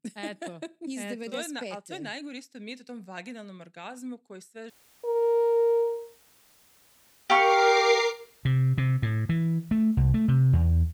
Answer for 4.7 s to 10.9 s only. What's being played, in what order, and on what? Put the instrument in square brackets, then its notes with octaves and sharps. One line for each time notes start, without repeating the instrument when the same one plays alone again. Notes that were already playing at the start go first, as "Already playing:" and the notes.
[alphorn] A#4
[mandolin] G4 F5 C#6 [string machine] A#4 D6 C7
[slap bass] C3
C3
A2
E3
A3
C2
A3
C3
E2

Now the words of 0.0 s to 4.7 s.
Eto. Iz eto. 95. To je, na, a to je najgori isto mit o tom vaginalnom orgazmu koji sve